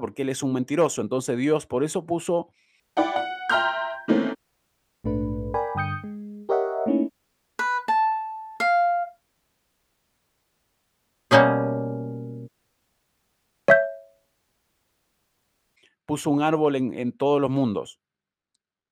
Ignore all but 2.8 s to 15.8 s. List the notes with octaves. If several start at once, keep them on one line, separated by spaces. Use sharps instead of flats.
E4 D5 F#5 G5
F#5
E5 G5 A#5 C6 F6 G6
D#3 E3 A3 A#3 C4 C#4
A#1 G#2 A3 D4 B4
A#4 D5 G5 G#5 B5
G2 D3 G5 D#6 G6 C#7
G#3
G4 A#4 C#5 D#5 E5 F#5
A3 A#3 C#4 D#4 E4
B4
A5
F5
B2 G3 A#3 C#4 G#4
C#5 E5 G6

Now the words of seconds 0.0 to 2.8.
Porque él es un mentiroso. Entonces Dios por eso puso,